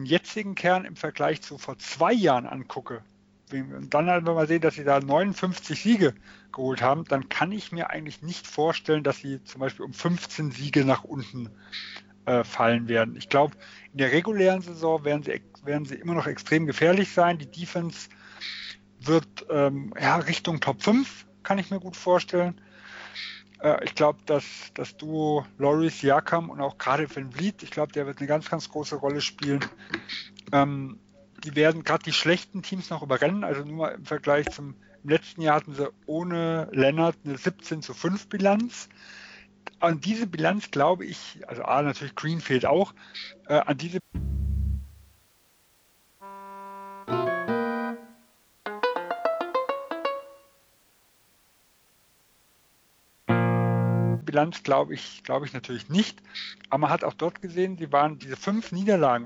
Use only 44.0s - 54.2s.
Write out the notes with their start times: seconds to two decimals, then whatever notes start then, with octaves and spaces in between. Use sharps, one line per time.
44.15 C#2 G2
46.21 G3
47.08 B2 E4 F4 A4
47.26 F3 C#5 C#6
47.48 A#3 B4 D#5 G5
48.66 G#3
48.83 B4
48.96 F3
49.11 F5
49.25 E5
49.41 F4
49.54 C5
49.69 C#5
49.91 E4
50.05 C#5
53.29 A#2 F3 A#3